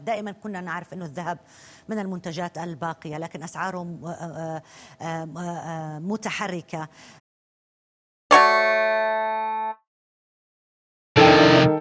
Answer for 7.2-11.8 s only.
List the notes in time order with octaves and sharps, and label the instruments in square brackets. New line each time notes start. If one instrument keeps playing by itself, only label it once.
[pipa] A3 F#4 C#5 D5
[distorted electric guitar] C3 F3 [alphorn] D#3 [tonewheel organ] D4 E4 [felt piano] A4 G5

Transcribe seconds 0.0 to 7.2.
دائما كنا نعرف إنه الذهب من المنتجات الباقية لكن اسعاره متحركة.